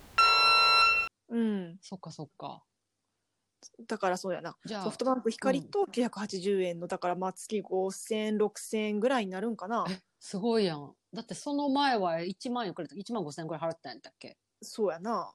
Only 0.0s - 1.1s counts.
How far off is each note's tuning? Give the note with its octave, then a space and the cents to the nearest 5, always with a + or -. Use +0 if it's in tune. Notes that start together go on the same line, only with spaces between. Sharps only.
E6 +40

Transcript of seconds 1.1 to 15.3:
うん。そっかそっか。だからそうやな。じゃあ、ソフトバンク光と980円の、だからまあ月5000、6000ぐらいになるんかな。すごいやん。だってその前は1万円くれた、1万5千円くらい払ってたんやったっけ？そうやな。